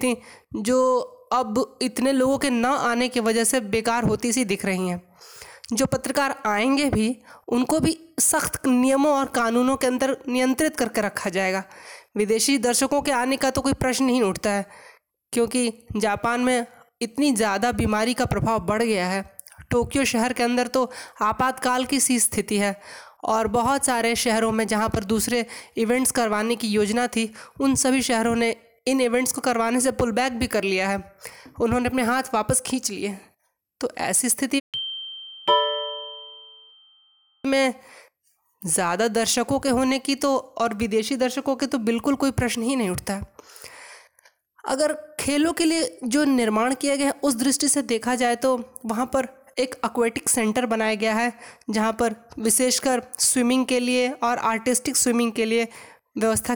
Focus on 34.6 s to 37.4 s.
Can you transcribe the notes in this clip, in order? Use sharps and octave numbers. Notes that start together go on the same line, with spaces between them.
G7
A4 D5 B5 G7